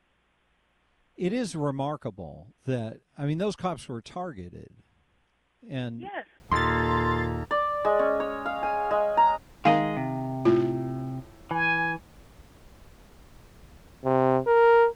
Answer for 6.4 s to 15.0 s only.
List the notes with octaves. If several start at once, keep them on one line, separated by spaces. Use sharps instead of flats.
D#2 A#2 A4 A#5 C6 A6
D5
G#3
C#4
C#5
F5
G#5
G#3
A#5
D#3 G#3 G#4 D#5 F5 A#5
C3
A2 F4
E3 G#5
C3
A#4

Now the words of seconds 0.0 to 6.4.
it is remarkable that I mean those cops were targeted, and Yes.